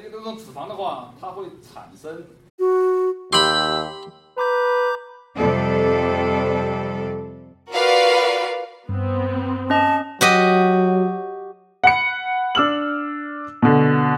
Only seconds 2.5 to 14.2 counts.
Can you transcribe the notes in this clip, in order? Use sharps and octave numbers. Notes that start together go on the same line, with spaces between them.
F#4
D#2 G4 B5 C6 E6 G6
B4 A#5 D6 G6
F2 C3 G3 A4 D5
F4 F#4 A#4 B4 D5 F5
G2 B3 C4
C#4 D#5 A5
F#3 F#4 G4 D#5
F#5 B5 C#7
D4 E6 F6 F#7
B2 D3